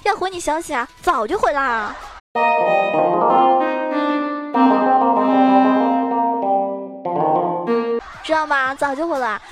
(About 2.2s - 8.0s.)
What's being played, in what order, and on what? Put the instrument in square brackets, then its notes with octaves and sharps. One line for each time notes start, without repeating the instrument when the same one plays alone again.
[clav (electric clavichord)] A#3 [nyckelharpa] D#5
[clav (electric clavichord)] F3
[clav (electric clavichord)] G3 [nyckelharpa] D#5
[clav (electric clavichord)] D#3
F3
G#3
A#3
[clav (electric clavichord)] C4 [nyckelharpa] F4
[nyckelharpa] D#4
D4
[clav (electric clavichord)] A#3 [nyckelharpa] C4
[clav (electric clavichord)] G#3
C4
A#3
[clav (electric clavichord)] G#3 [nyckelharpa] C4
[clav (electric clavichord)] G3
G3
G#3
A#3
A#3
G3
F3
D3
D#3
F3
[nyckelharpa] A#3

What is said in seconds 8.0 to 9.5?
知道吗？早就回了。